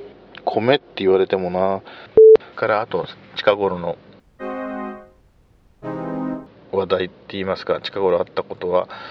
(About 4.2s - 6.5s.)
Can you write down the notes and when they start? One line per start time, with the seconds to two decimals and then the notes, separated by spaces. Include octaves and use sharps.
4.39 G#3 C4 F#4 C5 D#5
5.82 C3 E3 G#3 C4 D#4